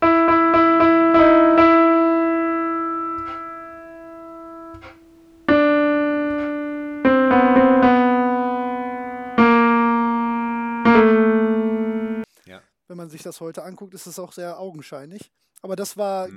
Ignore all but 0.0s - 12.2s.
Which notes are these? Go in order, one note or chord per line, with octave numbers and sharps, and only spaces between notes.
E4
E4
E4
E4
E4
D#4
E4
D4
C4
B3
C4
B3
A#3
A#3
A3